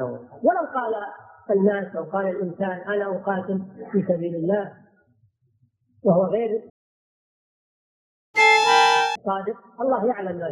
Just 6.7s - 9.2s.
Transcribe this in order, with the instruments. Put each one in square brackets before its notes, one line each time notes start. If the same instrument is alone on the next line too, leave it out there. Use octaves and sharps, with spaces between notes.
[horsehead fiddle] A4 [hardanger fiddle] G#5 A5 [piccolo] C7
[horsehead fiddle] A#4 G5 [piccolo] B5